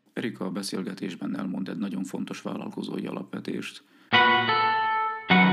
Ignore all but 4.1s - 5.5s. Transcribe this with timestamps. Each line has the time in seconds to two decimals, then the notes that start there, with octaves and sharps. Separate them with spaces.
4.13 A#2 F#4 B4 F#5 B5
4.49 A4
5.30 F#2 D#3 F#3 F#4 B4 F#5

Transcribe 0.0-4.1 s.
Erika a beszélgetésben elmond egy nagyon fontos vállalkozói alapvetést,